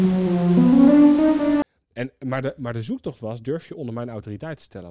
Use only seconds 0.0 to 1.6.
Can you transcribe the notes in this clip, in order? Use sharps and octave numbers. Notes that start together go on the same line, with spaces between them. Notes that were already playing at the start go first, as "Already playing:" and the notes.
Already playing: F#3
F3
B3
C#4
D4
D#4
D4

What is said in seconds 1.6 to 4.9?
En, maar, de, maar de zoektocht was: durf je onder mijn autoriteit te stellen?